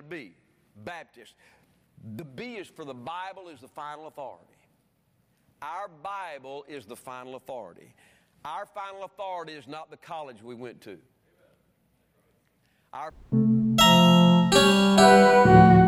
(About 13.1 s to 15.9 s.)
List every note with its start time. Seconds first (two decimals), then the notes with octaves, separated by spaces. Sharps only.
13.32 C3 A3
13.79 F3 E5 A#5
14.52 G3 C#4 G4
14.98 G4 B4 E5 F#5
15.45 D2 A2 F3 F#4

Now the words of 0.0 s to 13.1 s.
it be. Baptist. The B is for the Bible is the final authority. Our Bible is the final authority. Our final authority is not the college we went to. Our